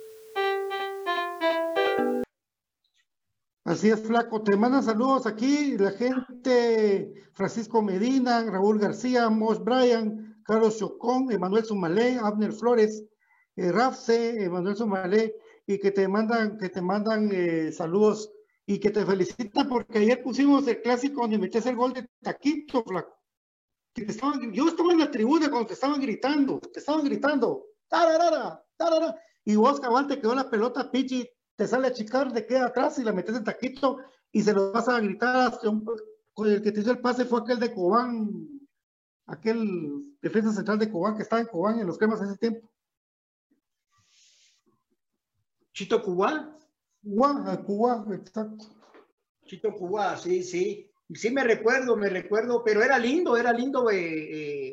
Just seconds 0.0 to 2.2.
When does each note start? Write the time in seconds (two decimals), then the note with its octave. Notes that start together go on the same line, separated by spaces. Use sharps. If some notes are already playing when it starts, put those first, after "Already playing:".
Already playing: A4
0.36 G4
0.71 G4
1.06 F4
1.41 E4
1.76 G4 B4
1.87 A4
1.98 B3 B4